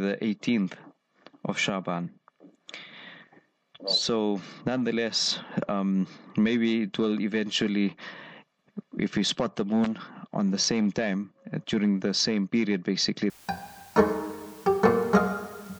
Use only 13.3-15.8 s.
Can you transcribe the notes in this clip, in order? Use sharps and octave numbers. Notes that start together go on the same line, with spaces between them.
G5
G#3 A3 D#4
G4
A#2 A3
G#3 D#5 F5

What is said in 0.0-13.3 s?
the 18th of Shaban. So nonetheless, um, maybe it will eventually, if we spot the moon on the same time during the same period, basically,